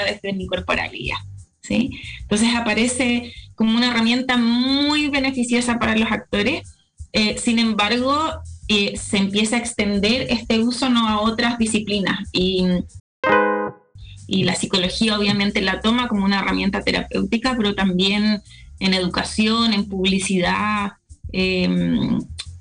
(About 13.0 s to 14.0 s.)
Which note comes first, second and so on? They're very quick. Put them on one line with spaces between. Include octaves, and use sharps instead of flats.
C5 D#4 G#3 B4